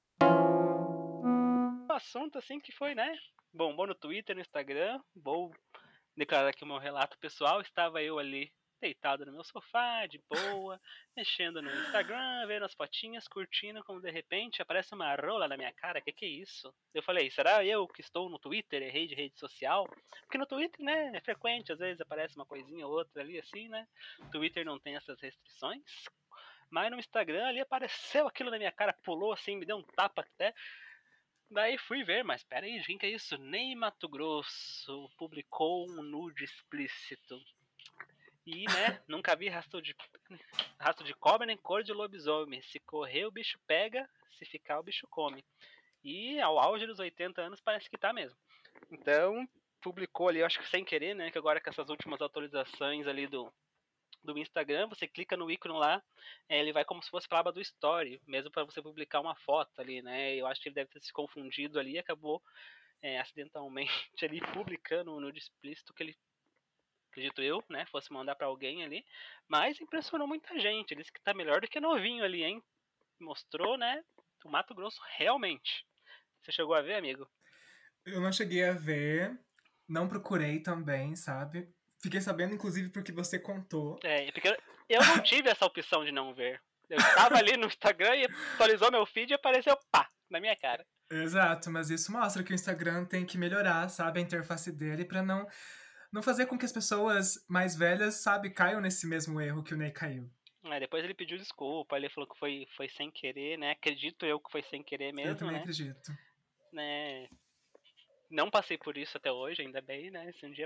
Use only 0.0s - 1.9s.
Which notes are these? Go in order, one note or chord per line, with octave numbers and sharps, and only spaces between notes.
E3 F3 C#4 F4
B3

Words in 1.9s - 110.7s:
assunto assim que foi, né? Bombou no Twitter, no Instagram. Vou declarar aqui o meu relato pessoal. Estava eu ali deitado no meu sofá, de boa, mexendo no Instagram, vendo as fotinhas, curtindo, como de repente aparece uma rola na minha cara, que que é isso? Eu falei, será eu que estou no Twitter, errei de rede social? Porque no Twitter, né, é frequente, às vezes aparece uma coisinha ou outra ali, assim, né? Twitter não tem essas restrições, mas no Instagram ali apareceu aquilo na minha cara, pulou assim, me deu um tapa até. Daí fui ver, mas peraí, gente, que é isso? Nem Mato Grosso publicou um nude explícito. E, né, nunca vi rastro de, rastro de cobra nem cor de lobisomem. Se correr, o bicho pega, se ficar, o bicho come. E ao auge dos 80 anos parece que tá mesmo. Então, publicou ali, eu acho que sem querer, né, que agora com essas últimas atualizações ali do, do Instagram, você clica no ícone lá, é, ele vai como se fosse para aba do Story, mesmo para você publicar uma foto ali, né? Eu acho que ele deve ter se confundido ali e acabou é, acidentalmente ali publicando no explícito que ele acredito eu, né, fosse mandar para alguém ali, mas impressionou muita gente, ele disse que tá melhor do que novinho ali, hein? Mostrou, né, o Mato Grosso realmente. Você chegou a ver, amigo? Eu não cheguei a ver, não procurei também, sabe? Fiquei sabendo, inclusive, porque você contou. É, porque eu não tive essa opção de não ver. Eu estava ali no Instagram e atualizou meu feed e apareceu pá, na minha cara. Exato, mas isso mostra que o Instagram tem que melhorar, sabe, a interface dele para não não fazer com que as pessoas mais velhas, sabe, caiam nesse mesmo erro que o Ney caiu. É, depois ele pediu desculpa, ele falou que foi, foi sem querer, né? Acredito eu que foi sem querer mesmo. Eu também né? acredito. Né? Não passei por isso até hoje, ainda bem, né? Se um dia